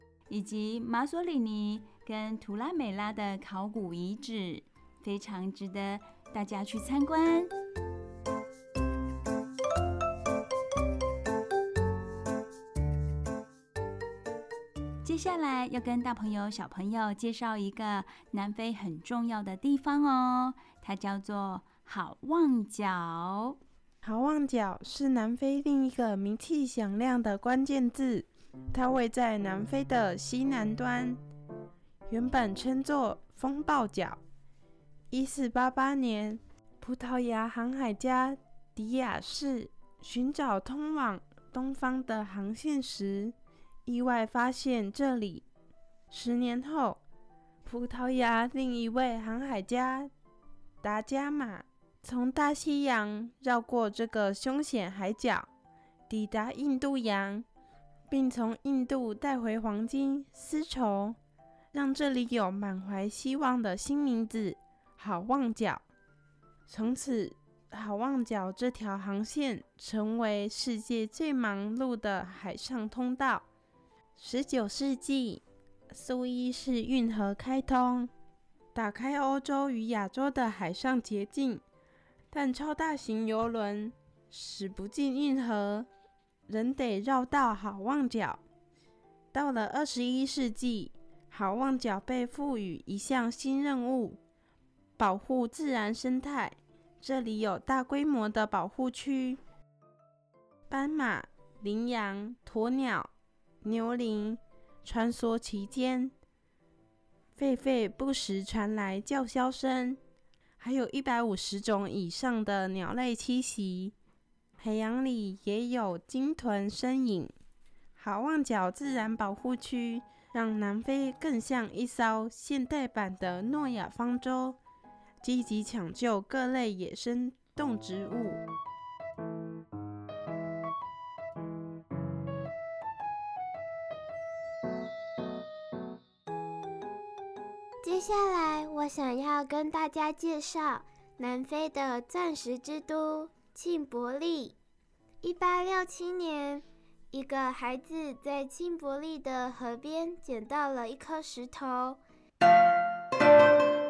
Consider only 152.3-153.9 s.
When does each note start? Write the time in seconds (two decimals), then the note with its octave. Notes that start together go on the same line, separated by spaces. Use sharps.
152.41 F3 A3 F4 F5
153.12 C5
153.20 A2 A3 D4 F4 D5
153.39 C5
153.60 C5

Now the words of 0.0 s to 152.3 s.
以及马索里尼跟图拉美拉的考古遗址，非常值得大家去参观。接下来要跟大朋友、小朋友介绍一个南非很重要的地方哦，它叫做好望角。好望角是南非另一个名气响亮的关键字，它位在南非的西南端，原本称作风暴角。一四八八年，葡萄牙航海家迪亚士寻找通往东方的航线时，意外发现这里。十年后，葡萄牙另一位航海家达伽马从大西洋绕过这个凶险海角，抵达印度洋，并从印度带回黄金、丝绸，让这里有满怀希望的新名字——好望角。从此，好望角这条航线成为世界最忙碌的海上通道。十九世纪，苏伊士运河开通，打开欧洲与亚洲的海上捷径，但超大型游轮驶不进运河，仍得绕道好望角。到了二十一世纪，好望角被赋予一项新任务：保护自然生态。这里有大规模的保护区，斑马、羚羊、鸵鸟。牛羚穿梭其间，狒狒不时传来叫嚣声，还有一百五十种以上的鸟类栖息。海洋里也有鲸豚身影。好望角自然保护区让南非更像一艘现代版的诺亚方舟，积极抢救各类野生动植物。接下来，我想要跟大家介绍南非的钻石之都庆伯利。一八六七年，一个孩子在庆伯利的河边捡到了一颗石头，